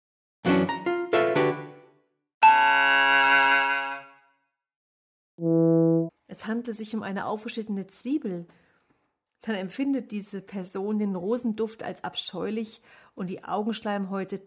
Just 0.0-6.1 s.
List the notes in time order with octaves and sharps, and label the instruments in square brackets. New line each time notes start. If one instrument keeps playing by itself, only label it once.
[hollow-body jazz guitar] F#2 E3 F#3 G#3 C#4 D4
A#5
F4
F4 A4 B4 C#5 E5
D3 D4 F#4 G4 B4
[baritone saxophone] C#3 [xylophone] A5
[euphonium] E3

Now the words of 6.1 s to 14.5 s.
es handle sich um eine aufgeschnittene Zwiebel, dann empfindet diese Person den Rosenduft als abscheulich und die Augenschleimhäute